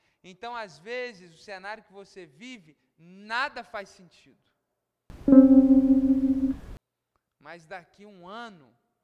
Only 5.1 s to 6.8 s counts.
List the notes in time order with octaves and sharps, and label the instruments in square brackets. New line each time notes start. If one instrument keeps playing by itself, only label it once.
[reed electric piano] C4 C#4